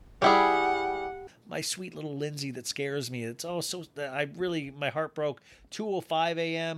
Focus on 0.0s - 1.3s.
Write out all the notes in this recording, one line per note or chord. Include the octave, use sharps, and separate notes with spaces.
G3 E4 G4 G#4 F#5 G5 B5